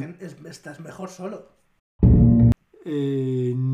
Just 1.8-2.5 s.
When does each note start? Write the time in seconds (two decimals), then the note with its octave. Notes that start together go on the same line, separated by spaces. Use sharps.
2.03 A#2